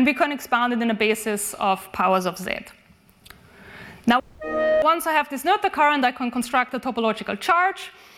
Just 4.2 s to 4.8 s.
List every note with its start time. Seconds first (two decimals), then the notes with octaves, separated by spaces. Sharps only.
4.41 F2 D#3 A#3 D#4 D#5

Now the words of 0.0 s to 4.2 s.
we can expand it in a basis of powers of z. Now,